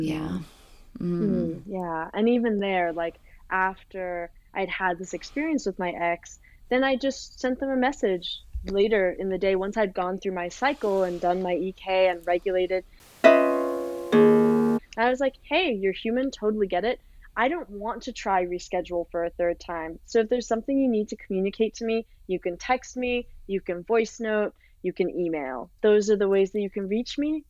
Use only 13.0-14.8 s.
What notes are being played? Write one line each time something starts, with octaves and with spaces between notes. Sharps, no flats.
C#4 F4 B4 D#5 E5
D#2 G#4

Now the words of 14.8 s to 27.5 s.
And I was like, hey, you're human, totally get it. I don't want to try reschedule for a third time. So if there's something you need to communicate to me, you can text me, you can voice note, you can email. Those are the ways that you can reach me.